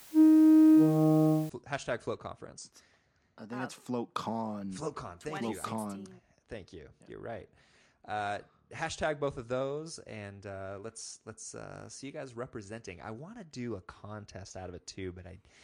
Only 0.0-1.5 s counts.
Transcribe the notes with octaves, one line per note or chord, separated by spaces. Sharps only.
D#4
D#3